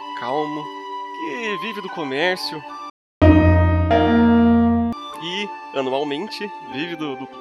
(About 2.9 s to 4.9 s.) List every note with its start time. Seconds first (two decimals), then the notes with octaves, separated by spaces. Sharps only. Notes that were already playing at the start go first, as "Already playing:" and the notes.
3.22 F2 D#4
3.91 A#3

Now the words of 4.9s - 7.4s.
e, anualmente, vive do, do